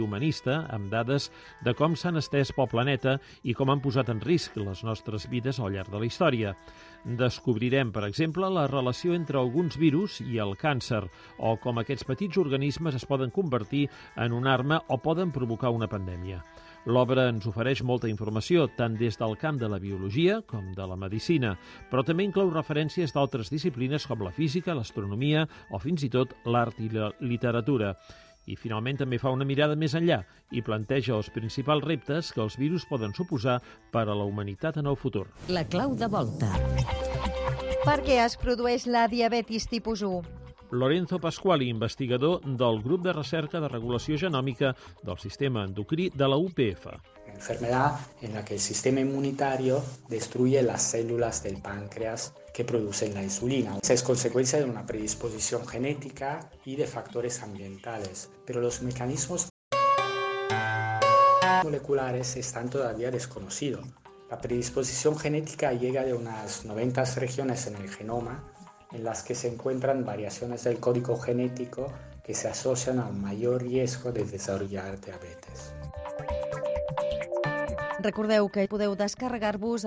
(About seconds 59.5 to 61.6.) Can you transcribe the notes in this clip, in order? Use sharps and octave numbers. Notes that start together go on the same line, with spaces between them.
C#5
G4
A2
C#5
F#3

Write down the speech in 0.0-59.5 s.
humanista, amb dades de com s'han estès pel planeta i com han posat en risc les nostres vides al llarg de la història. Descobrirem, per exemple, la relació entre alguns virus i el càncer, o com aquests petits organismes es poden convertir en una arma o poden provocar una pandèmia. L'obra ens ofereix molta informació, tant des del camp de la biologia com de la medicina, però també inclou referències d'altres disciplines com la física, l'astronomia o fins i tot l'art i la literatura. I finalment també fa una mirada més enllà i planteja els principals reptes que els virus poden suposar per a la humanitat en el futur. La clau de volta. Per què es produeix la diabetis tipus 1? Lorenzo Pasquali, investigador del grup de recerca de regulació genòmica del sistema endocrí de la UPF. Enfermedad en la que el sistema inmunitario destruye las células del páncreas que producen la insulina. Es consecuencia de una predisposición genética y de factores ambientales, pero los mecanismos